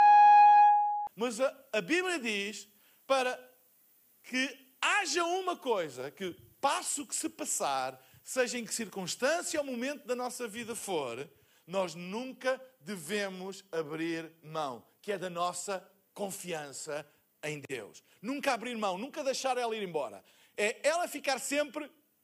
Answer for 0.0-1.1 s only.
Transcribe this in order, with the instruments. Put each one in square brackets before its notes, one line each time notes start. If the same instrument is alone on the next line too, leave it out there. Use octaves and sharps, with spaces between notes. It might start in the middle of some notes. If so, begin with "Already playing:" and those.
Already playing: [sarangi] G#5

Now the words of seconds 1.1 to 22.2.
Mas a, a Bíblia diz para que haja uma coisa que, passo que se passar, seja em que circunstância ou momento da nossa vida for, nós nunca devemos abrir mão, que é da nossa confiança em Deus. Nunca abrir mão, nunca deixar ela ir embora. É ela ficar sempre